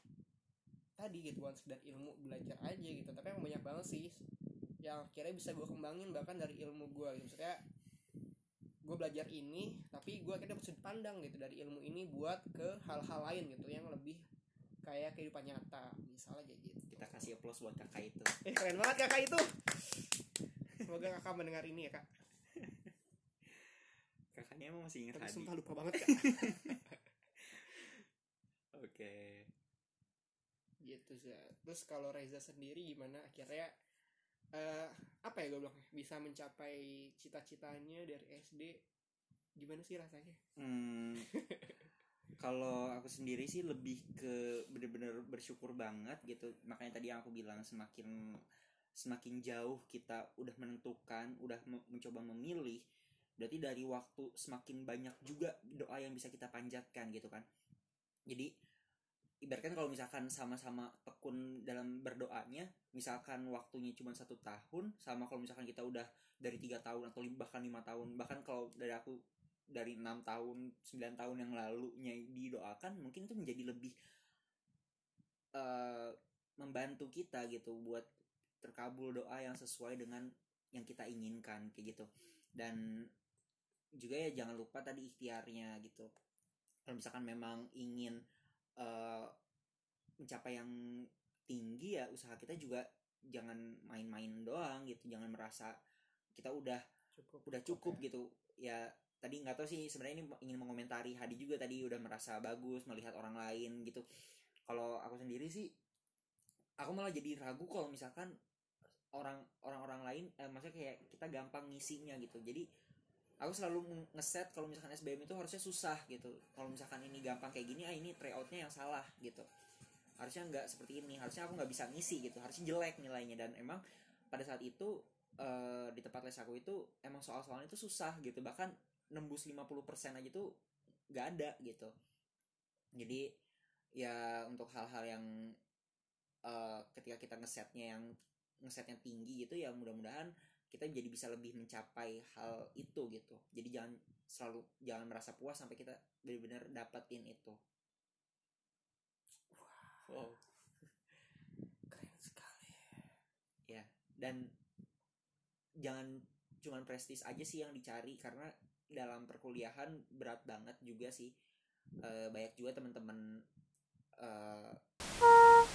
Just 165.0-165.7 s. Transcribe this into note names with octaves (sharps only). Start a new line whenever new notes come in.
A#4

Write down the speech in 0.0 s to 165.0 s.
tadi gitu bukan sekedar ilmu belajar aja gitu tapi emang banyak banget sih yang akhirnya bisa gue kembangin bahkan dari ilmu gue gitu. Maksudnya gue belajar ini tapi gue akhirnya dapat sudut pandang gitu dari ilmu ini buat ke hal-hal lain gitu yang lebih kayak kehidupan nyata misalnya kayak gitu. Kita kasih applause buat kakak itu. Eh keren banget kakak itu. Semoga kakak mendengar ini ya kak kakaknya emang masih ingat tapi Hadi. sumpah lupa banget kak. Oke. Gitu sih. Terus kalau Reza sendiri gimana? Akhirnya eh apa ya gue bilang bisa mencapai cita-citanya dari SD gimana sih rasanya? Hmm, kalau aku sendiri sih lebih ke bener-bener bersyukur banget gitu. Makanya tadi yang aku bilang semakin semakin jauh kita udah menentukan, udah me- mencoba memilih, berarti dari waktu semakin banyak juga doa yang bisa kita panjatkan gitu kan. Jadi ibaratkan kalau misalkan sama-sama tekun dalam berdoanya, misalkan waktunya cuma satu tahun, sama kalau misalkan kita udah dari tiga tahun atau bahkan lima tahun, bahkan kalau dari aku dari enam tahun 9 tahun yang lalunya didoakan mungkin itu menjadi lebih eh, membantu kita gitu buat terkabul doa yang sesuai dengan yang kita inginkan kayak gitu dan juga ya jangan lupa tadi ikhtiarnya gitu. Kalau misalkan memang ingin eh, mencapai yang tinggi ya usaha kita juga jangan main-main doang gitu. Jangan merasa kita udah cukup. udah cukup gitu. Ya tadi nggak tahu sih sebenarnya ini ingin mengomentari Hadi juga tadi udah merasa bagus melihat orang lain gitu. Kalau aku sendiri sih aku malah jadi ragu kalau misalkan orang orang-orang lain eh, maksudnya kayak kita gampang ngisinya gitu. Jadi aku selalu nge- ngeset kalau misalkan SBM itu harusnya susah gitu. Kalau misalkan ini gampang kayak gini ah ini tryoutnya yang salah gitu. Harusnya nggak seperti ini. Harusnya aku nggak bisa ngisi gitu. Harusnya jelek nilainya. Dan emang pada saat itu eh, di tempat les aku itu emang soal-soalnya itu susah gitu. Bahkan nembus 50% aja tuh nggak ada gitu. Jadi ya untuk hal-hal yang eh, ketika kita ngesetnya yang ngesetnya tinggi gitu ya mudah-mudahan kita jadi bisa lebih mencapai hal itu gitu. Jadi jangan selalu jangan merasa puas sampai kita benar-benar dapetin itu. Wow. Keren sekali. Ya dan jangan cuman prestis aja sih yang dicari karena dalam perkuliahan berat banget juga sih. Eh, banyak juga teman-teman eh,